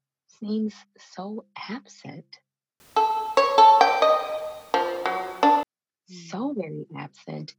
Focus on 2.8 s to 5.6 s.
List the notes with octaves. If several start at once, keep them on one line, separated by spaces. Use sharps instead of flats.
A4
C#5
A4
G5
D#5
F3
F#3
D4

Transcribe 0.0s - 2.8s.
seems so absent,